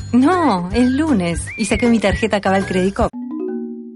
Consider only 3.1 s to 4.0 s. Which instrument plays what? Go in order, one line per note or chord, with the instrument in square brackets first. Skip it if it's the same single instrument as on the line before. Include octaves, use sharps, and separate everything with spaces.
[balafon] B3
C#4
D#4
F#4
A#3